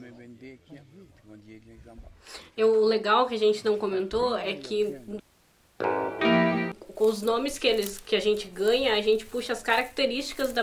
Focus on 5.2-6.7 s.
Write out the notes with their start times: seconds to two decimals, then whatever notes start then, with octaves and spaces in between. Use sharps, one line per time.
5.80 A1 F#2 G4
6.21 F3 A#3 D#4 E4 G4 A#4